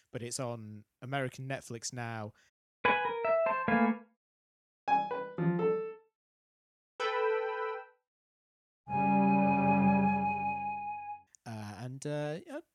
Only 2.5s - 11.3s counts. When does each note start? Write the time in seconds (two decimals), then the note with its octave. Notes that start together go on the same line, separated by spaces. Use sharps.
2.85 B4 G#5 B5
3.05 A#4
3.25 E5
3.46 C5 A5
3.68 A3 A#3 B4 F5 G#5
4.88 G#5
5.11 B4
5.38 F3
5.59 A4
7.00 A4 B4 G5 B5 E6
8.88 F#2 C#3 G3 G#5